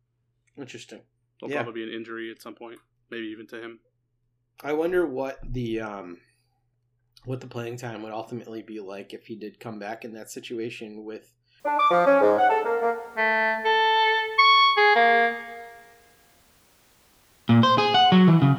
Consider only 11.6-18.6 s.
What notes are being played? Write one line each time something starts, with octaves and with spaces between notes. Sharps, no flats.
D4
D6
F3
C#4
G#2
F#5
A4
A#3
A#3
A3
A4
C#6
G#4
A#3
A#2
C5
G#4
F#5
F#3
E3
C#3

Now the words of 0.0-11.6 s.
Interesting. There'll yeah. probably be an injury at some point, maybe even to him. I wonder what the um, what the playing time would ultimately be like if he did come back in that situation with